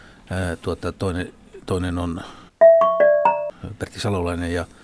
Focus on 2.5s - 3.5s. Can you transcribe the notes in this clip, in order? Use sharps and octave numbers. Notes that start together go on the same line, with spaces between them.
E5
C#6
D5
A#5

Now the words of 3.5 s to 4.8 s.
Pertti Salolainen ja